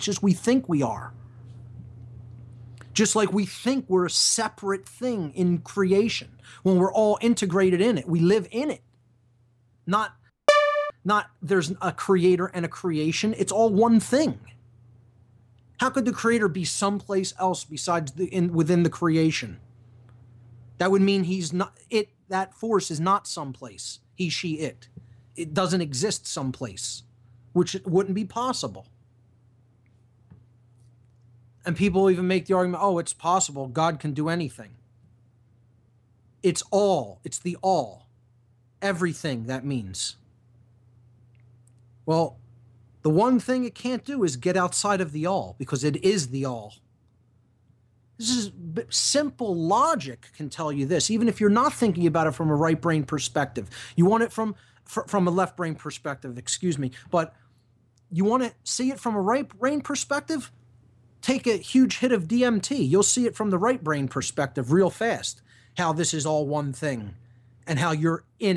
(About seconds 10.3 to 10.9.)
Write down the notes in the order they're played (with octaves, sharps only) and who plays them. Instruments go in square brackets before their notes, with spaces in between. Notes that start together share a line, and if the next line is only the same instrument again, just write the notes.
[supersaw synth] D5